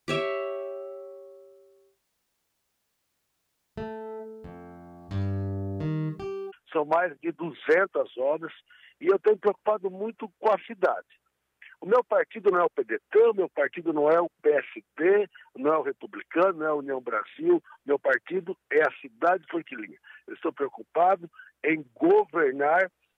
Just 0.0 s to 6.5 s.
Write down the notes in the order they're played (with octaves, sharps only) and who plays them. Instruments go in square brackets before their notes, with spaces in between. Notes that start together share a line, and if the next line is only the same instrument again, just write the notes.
[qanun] G4 C#5 E5
[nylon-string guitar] A3
F2
G2
D#3
G4